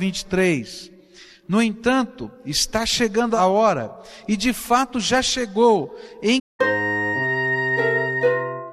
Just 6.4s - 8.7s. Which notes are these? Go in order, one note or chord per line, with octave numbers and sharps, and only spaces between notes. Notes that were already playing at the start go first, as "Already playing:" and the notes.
G#2 C5 A#5
C3
A4 A#4 E5
F4 B4 E5